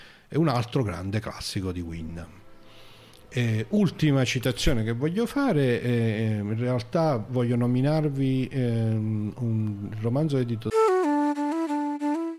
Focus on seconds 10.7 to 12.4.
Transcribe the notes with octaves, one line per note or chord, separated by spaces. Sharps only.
A4
F#4
D4
D4
E4
D4
D4
E4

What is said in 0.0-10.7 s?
È un altro grande classico di Wyndham. Eh, ultima citazione che voglio fare, eh, in realtà voglio nominarvi eh, un romanzo edito